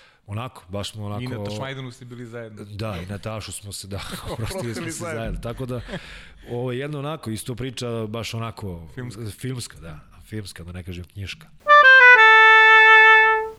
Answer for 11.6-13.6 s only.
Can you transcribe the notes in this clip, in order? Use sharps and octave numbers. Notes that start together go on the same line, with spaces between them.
D5
C5
B4
A4